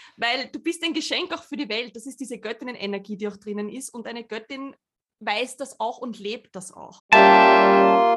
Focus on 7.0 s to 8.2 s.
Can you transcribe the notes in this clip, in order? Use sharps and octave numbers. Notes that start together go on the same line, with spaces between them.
G3 A#3 C#4 F4 G4 E5 A5 C6